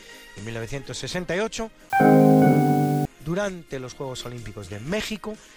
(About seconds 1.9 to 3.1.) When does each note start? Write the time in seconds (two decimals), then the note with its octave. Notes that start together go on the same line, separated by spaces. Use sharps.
1.93 G5
2.00 D#3 G#3 C4 F#5
2.42 D3 G3 B3 F#5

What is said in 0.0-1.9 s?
En 1968,